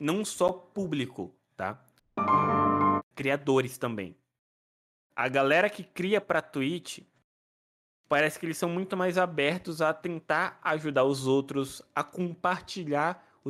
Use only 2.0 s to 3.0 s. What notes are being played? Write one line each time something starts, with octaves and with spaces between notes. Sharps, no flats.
G2 D6
D3 C6
D6
G2
G2
C6